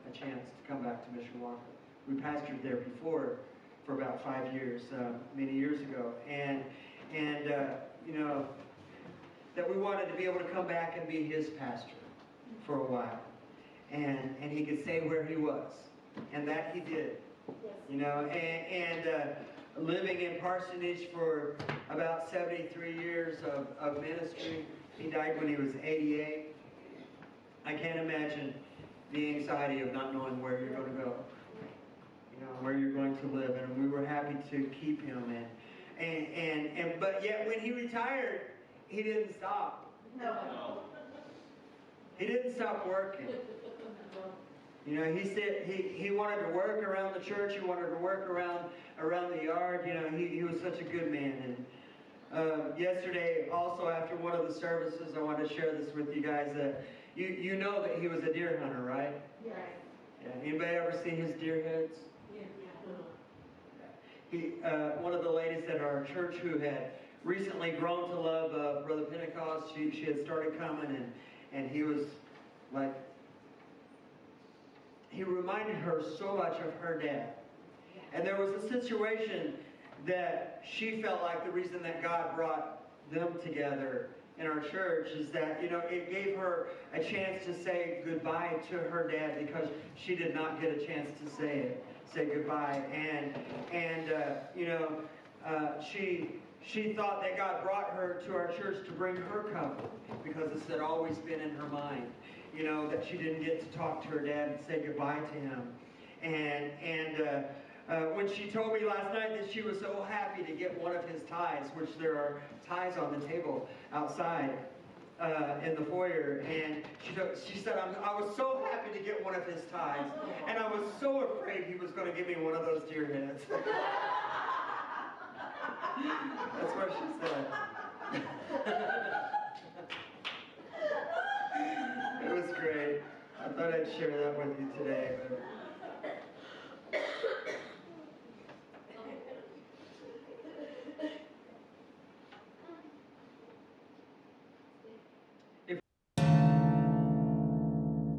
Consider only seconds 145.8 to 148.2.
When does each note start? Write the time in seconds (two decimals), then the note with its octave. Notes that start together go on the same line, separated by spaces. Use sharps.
146.18 D#2 C#3 E3 A3 D4 A#4